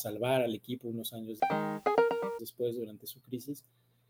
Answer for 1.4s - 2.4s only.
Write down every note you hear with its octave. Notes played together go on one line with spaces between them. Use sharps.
G5
D#3 G#3
G#4 G#5
A#4 A#5
A#4 A#5
G3